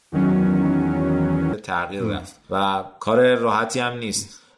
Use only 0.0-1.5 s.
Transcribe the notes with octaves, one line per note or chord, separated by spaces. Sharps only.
E2 D#3 F#3 C#4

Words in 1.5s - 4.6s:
تغییر رفت. و کار راحتی هم نیست.